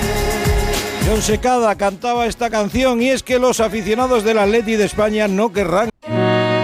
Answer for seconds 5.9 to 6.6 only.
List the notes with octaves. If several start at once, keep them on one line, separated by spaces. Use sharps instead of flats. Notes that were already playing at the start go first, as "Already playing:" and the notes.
A#2 F#3 D#4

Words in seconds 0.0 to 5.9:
Secada cantaba esta canción y es que los aficionados del Atleti de España no querrán